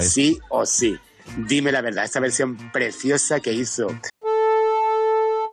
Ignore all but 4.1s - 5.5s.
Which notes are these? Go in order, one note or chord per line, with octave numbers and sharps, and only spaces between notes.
A4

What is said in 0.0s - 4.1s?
sí o sí. Dime la verdad, esta versión preciosa que hizo